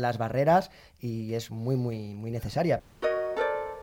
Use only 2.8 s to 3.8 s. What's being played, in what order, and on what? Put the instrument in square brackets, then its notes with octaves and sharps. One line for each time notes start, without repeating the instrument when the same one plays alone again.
[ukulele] F#4 A#4 C#5 D#5
A4 A#4 C5 D5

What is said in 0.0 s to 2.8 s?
las barreras y es muy, muy, muy necesaria.